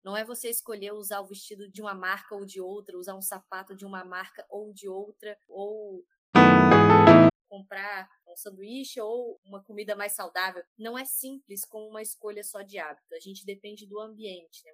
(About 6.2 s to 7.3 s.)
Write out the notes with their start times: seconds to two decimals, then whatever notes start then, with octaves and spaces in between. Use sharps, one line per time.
6.35 F#2 D#3 A3 B3 E4
6.71 G#2 E3 B3 G#4
6.90 A4
7.07 A2 E3 B3 D#4 E4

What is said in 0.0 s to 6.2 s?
Não é você escolher usar o vestido de uma marca ou de outra, usar um sapato de uma marca ou de outra, ou